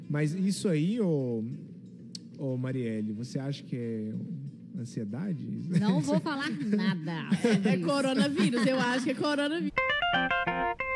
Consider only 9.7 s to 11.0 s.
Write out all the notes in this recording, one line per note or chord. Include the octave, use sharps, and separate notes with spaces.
C5
D5
F5
F3 C4 D5 G5
C5 F5
F3 C4 F4 A#4
C5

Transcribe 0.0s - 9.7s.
Mas isso aí, ô, ô Marielle, você acha que é ansiedade? Não vou falar nada. É isso. coronavírus, eu acho que é coronavírus.